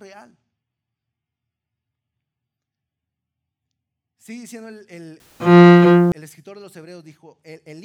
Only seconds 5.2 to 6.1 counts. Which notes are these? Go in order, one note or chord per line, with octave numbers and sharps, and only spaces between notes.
F3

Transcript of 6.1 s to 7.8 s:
escritor de los Hebreos, dijo, el